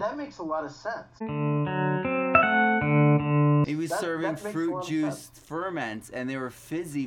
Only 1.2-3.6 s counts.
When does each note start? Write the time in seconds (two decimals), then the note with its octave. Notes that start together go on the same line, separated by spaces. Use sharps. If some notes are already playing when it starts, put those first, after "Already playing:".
Already playing: A3
1.29 D3
1.67 F#3
2.05 C4
2.35 E5
2.43 A3 F#5
2.81 D3
3.20 D3